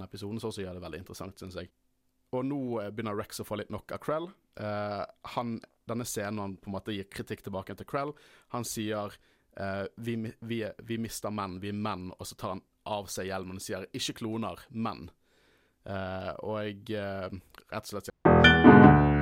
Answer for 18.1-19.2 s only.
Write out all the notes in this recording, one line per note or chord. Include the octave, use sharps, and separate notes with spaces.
E1
E2 F#6 A6 D7 G7
G#2 B2 D3
D2